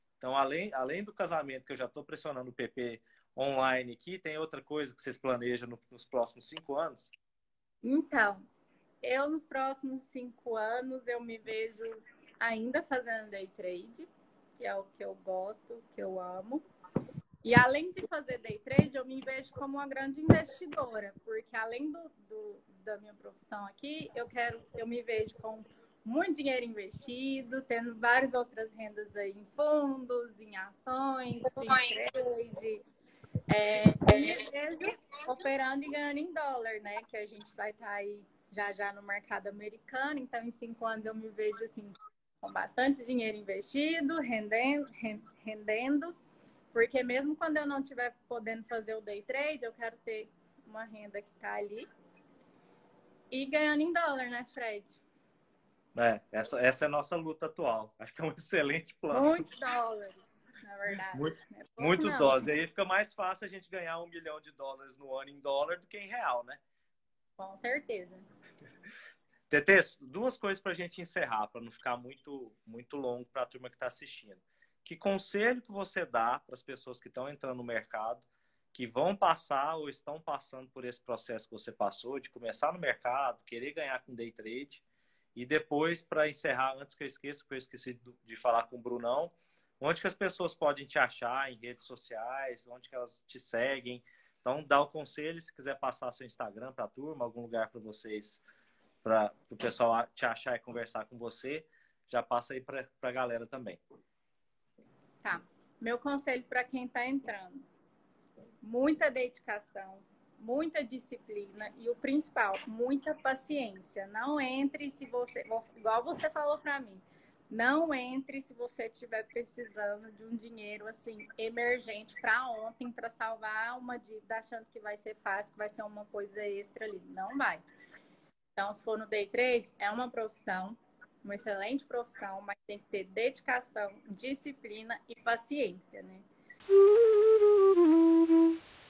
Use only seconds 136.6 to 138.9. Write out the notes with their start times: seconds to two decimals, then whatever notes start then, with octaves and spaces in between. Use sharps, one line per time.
136.70 G4
136.87 G#4
136.96 A#4
137.05 A4
137.13 G#4
137.22 A4
137.39 G#4
137.58 G4
137.75 F4
137.85 D#4
137.92 E4
138.28 E4